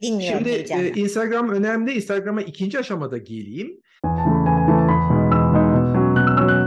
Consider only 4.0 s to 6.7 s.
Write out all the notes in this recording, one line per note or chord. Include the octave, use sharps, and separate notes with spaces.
E2 G#5
A5
C#3 E3 A3
B5
E2 G#5
G#5
C#3 E3 A3 A5
A5
E2 B5
B2 G#3 D#4
E2 E6
B2 G#3 D#4
B2
F#3 C#4
B2 F#6
E6
F#3 C#4 E6
F#6